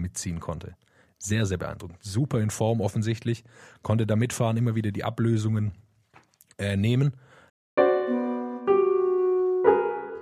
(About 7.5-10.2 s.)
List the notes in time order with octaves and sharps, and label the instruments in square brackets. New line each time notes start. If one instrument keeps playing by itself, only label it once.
[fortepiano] F#4 C5 D5
[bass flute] B3
[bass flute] F#4 [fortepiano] G4
[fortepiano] G#4 A#4 B4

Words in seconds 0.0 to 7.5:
mitziehen konnte. Sehr, sehr beeindruckend. Super in Form offensichtlich. Konnte da mitfahren, immer wieder die Ablösungen äh, nehmen.